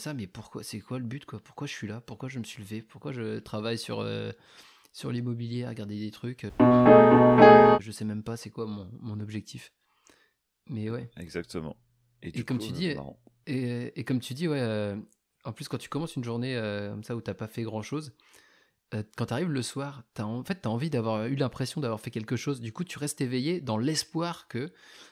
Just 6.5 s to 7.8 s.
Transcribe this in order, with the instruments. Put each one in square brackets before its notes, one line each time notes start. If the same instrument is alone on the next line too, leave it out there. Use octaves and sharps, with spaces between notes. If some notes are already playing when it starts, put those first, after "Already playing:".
[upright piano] B2
A3 D#4 G#4
B2
A3 D#4 G#4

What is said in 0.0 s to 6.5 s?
ça mais pourquoi c'est quoi le but quoi? Pourquoi je suis là? Pourquoi je me suis levé? Pourquoi je travaille sur euh, sur l'immobilier à regarder des trucs?